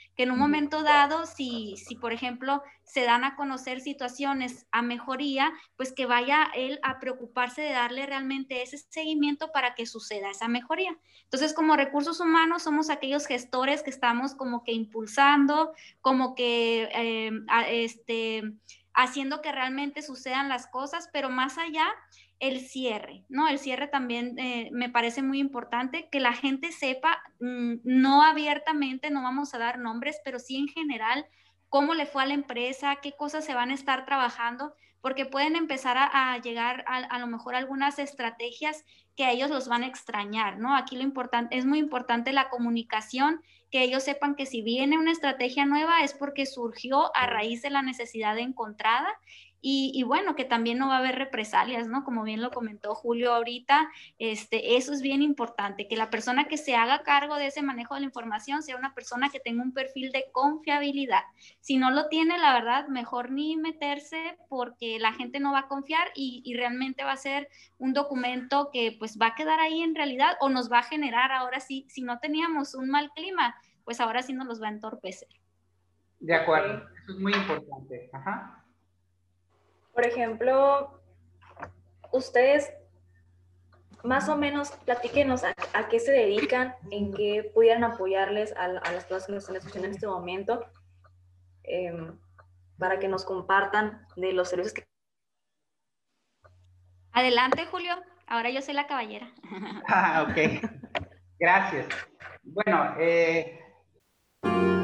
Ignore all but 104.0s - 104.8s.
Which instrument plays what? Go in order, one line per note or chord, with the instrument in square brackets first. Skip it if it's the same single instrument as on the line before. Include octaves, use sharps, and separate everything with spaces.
[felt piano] F#2 [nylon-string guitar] A3 G4 [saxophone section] A#3 F4